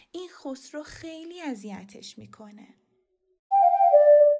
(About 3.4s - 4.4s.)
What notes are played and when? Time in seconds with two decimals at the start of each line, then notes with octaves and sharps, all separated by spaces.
3.52 G5
3.62 F5
3.72 G5
3.82 F5
3.92 D5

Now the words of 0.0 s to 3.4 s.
این خسرو خیلی اذیتش می‌کنه.